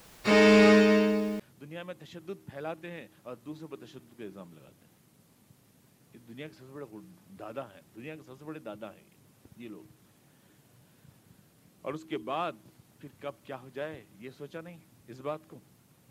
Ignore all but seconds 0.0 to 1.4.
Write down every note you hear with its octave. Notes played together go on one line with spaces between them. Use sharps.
G#3 D#4 A4